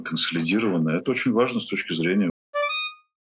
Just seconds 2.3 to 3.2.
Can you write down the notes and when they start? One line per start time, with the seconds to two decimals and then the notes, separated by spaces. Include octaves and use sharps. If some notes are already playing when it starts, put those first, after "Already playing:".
2.55 D5
2.62 D6
2.69 D#6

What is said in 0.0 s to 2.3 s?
консолидированы. Это очень важно с точки зрения